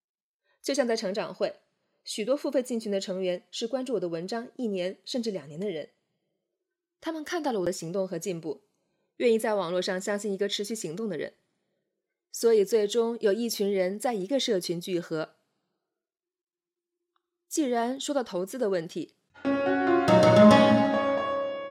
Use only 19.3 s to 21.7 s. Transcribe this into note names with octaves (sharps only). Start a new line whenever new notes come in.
C#4
F#4
F4
F#3 D#4
F#3
G#3
C#4
C#5
C#5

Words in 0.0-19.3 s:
就像在成长会。许多付费进群的成员是关注我的文章一年甚至两年的人，他们看到了我的行动和进步，愿意在网络上相信一个持续行动的人，所以最终有一群人在一个社群聚合。既然说到投资的问题，